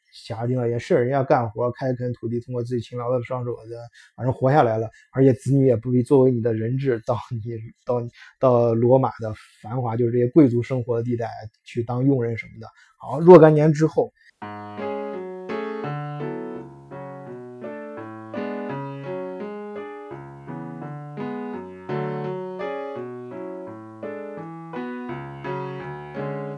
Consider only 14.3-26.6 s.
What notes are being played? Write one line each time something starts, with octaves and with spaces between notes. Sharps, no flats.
G#2
G#3 C#4 G#4
F#3
A3 C#4 G#4 C#5
D3
F#3 B3 E4 A4
C#2
C#3 F#3 C#4 F#4
B2
A3 D4 A4
A2
G#3 B3 D4
C#3
F#3 C#4
G#3
D4 G#4 D5
C#2
C#3 E3 B3
D3
G#3 B3
F#2
D3 F#3 A3
F#3
C#4 G#4 D5
B2
F#3 C#4 E4
A2
G#3 D4 A4
E3
B3 F#4 B4
C#2
C#3 F#3 C#4
D2
D3 G#3 C#4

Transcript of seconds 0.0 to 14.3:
辖境了也是，人家干活开垦土地，通过自己勤劳的双手的，反正活下来了。而且子女也不必作为你的人质到你到到罗马的繁华，就是这些贵族生活的地带去当佣人什么的。好，若干年之后，